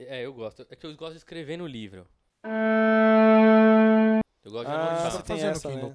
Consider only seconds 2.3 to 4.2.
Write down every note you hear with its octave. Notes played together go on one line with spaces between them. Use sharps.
A3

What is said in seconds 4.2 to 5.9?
Eu gosto de Ah, Isso anotar. dá você pra tem fazer essa, no Kindle né?